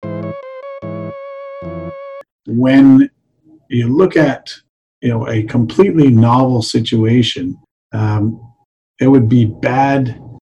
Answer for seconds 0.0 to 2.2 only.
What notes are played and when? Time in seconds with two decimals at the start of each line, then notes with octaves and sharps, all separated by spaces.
0.03 G#2 E3 C5
0.23 C#5
0.43 C5
0.63 C#5
0.82 G#2 E3 C#5
1.62 F2 E3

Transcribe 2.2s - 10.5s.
when you look at you know a completely novel situation, um, it would be bad,